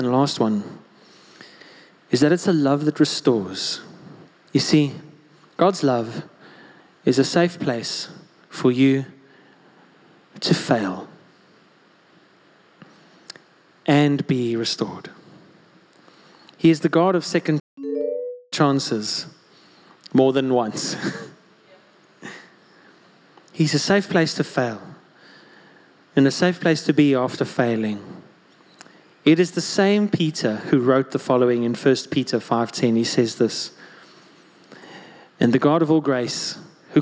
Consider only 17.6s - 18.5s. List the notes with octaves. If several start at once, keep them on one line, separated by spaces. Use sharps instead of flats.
C#4
A4
A#4
D5
B4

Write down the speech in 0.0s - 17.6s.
and last one is that it's a love that restores. You see, God's love is a safe place for you to fail and be restored. He is the God of second